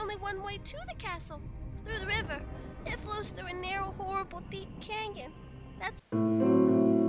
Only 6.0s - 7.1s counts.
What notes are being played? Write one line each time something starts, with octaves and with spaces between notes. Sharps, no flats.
A2
F#3 C4
A2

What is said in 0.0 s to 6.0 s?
only one way to the castle through the river. It flows through a narrow, horrible, deep canyon. That's